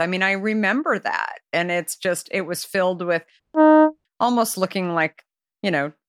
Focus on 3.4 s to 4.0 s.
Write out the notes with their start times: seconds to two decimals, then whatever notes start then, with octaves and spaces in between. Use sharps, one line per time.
3.57 D#4